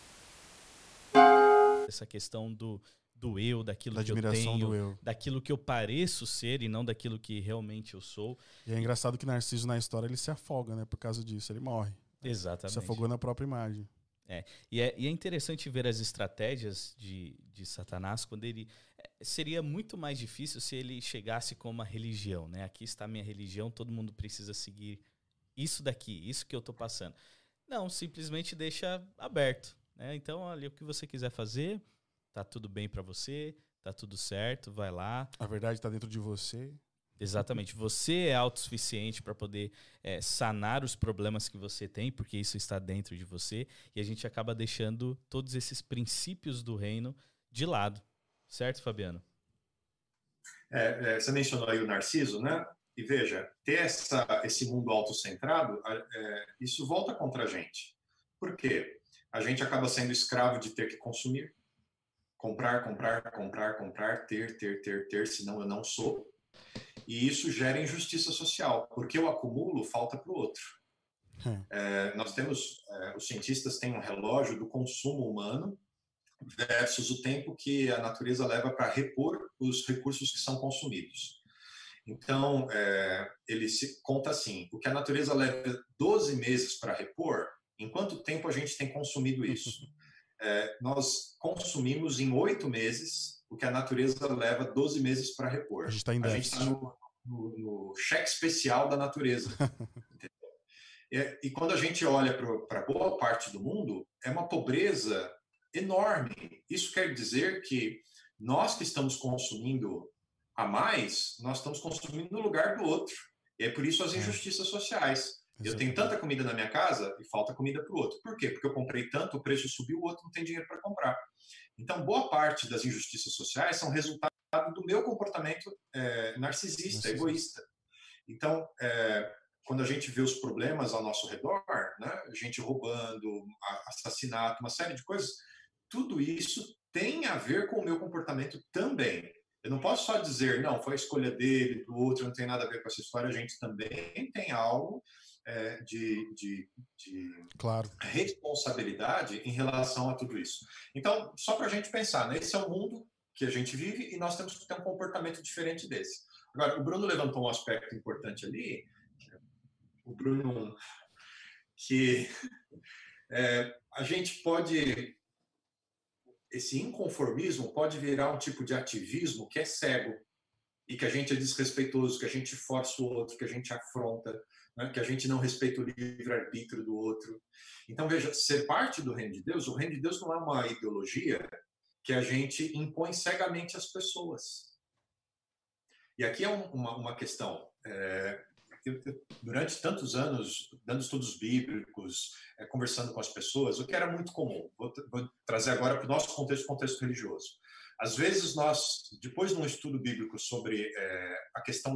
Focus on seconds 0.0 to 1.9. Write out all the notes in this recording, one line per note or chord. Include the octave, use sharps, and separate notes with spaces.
C4 G#4 F5 F#5